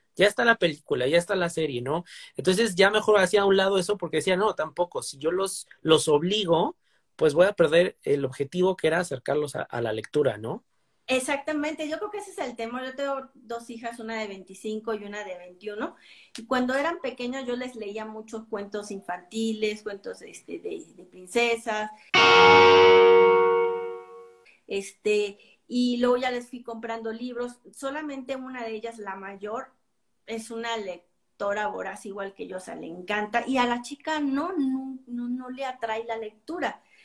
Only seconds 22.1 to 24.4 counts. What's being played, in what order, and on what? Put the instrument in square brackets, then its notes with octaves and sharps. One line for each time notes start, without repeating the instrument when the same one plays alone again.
[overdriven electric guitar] F#4 A#4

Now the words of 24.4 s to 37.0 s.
este, y luego ya les fui comprando libros. Solamente una de ellas, la mayor, es una lectura lectora voraz igual que yo, o sea, le encanta, y a la chica no, no, no, le atrae la lectura.